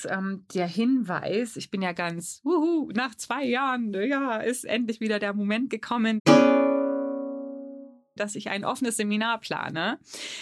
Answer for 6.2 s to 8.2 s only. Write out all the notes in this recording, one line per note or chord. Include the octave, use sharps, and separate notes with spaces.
B3 C#4 G#4 D5